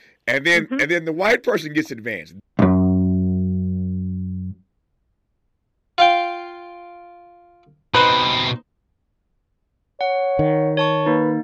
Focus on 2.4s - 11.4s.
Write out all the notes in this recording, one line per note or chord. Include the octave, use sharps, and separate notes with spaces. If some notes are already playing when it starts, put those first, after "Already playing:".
B1 F#2
F4 F5 G5
B2 C4 D#4 B4 C5
C#5 F#5
D#3
C#5 A5 C#6
A#3 D#4 B4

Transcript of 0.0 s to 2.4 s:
And then mm-hmm. and then the white person gets advanced.